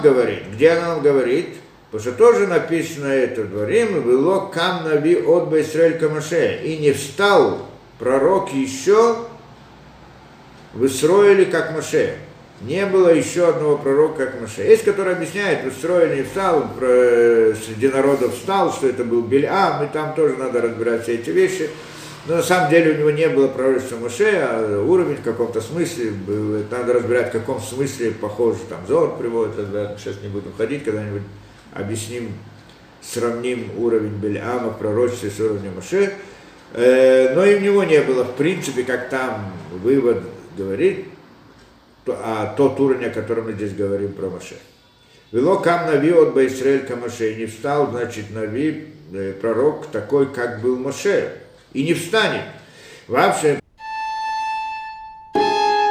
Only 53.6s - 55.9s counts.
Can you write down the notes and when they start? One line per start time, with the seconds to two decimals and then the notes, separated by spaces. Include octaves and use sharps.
53.82 A5
55.35 G#4 G#5 A5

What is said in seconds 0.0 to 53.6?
говорит. Где она нам говорит? Потому что тоже написано это в дворим, было кам наби от Байсраэль Камаше. И не встал пророк еще в Исроиле, как Моше. Не было еще одного пророка, как Моше. Есть, который объясняет, в Исроиле не встал, про, среди народов встал, что это был Бельам, и там тоже надо разбирать все эти вещи. Но на самом деле у него не было пророчества Моше, а уровень в каком-то смысле, надо разбирать, в каком смысле похоже, там Зор приводит, сейчас не будем ходить, когда-нибудь объясним, сравним уровень Беляма в пророчестве с уровнем Моше. Э, но и у него не было, в принципе, как там вывод говорит, а тот уровень, о котором мы здесь говорим про Моше. Вело кам нави от Байсраэль Камаше, не встал, значит, нави, э, пророк такой, как был Моше, и не встанет. Вообще,